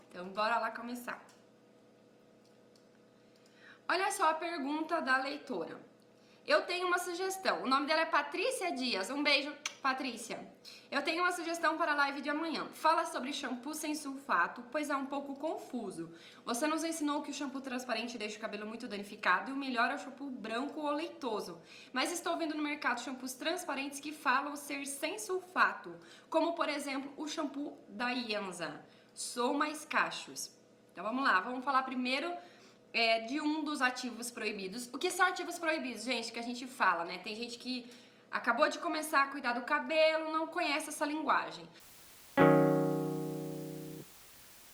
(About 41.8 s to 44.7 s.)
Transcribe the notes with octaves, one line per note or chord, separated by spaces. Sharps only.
D#3 F#3 C#4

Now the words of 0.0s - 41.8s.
Então, bora lá começar. Olha só a pergunta da leitora. Eu tenho uma sugestão. O nome dela é Patrícia Dias. Um beijo, Patrícia. Eu tenho uma sugestão para a live de amanhã. Fala sobre shampoo sem sulfato, pois é um pouco confuso. Você nos ensinou que o shampoo transparente deixa o cabelo muito danificado e o melhor é o shampoo branco ou leitoso. Mas estou vendo no mercado shampoos transparentes que falam ser sem sulfato, como por exemplo o shampoo da Ianza. Sou mais cachos. Então vamos lá, vamos falar primeiro é, de um dos ativos proibidos. O que são ativos proibidos, gente? Que a gente fala, né? Tem gente que acabou de começar a cuidar do cabelo, não conhece essa linguagem.